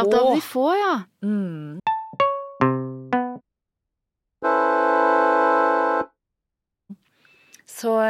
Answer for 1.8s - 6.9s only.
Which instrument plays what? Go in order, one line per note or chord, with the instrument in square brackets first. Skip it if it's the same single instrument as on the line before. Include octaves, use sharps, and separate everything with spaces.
[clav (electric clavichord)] A5
C#5
C3
B3
[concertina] C#4 E4 A4 B4 C5